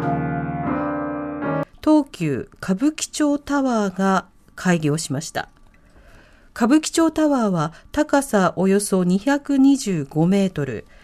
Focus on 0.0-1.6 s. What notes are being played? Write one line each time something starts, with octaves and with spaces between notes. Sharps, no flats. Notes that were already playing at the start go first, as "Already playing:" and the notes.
Already playing: D#2 C#3 F3
G2 G3 C4
D#3 G3 C#4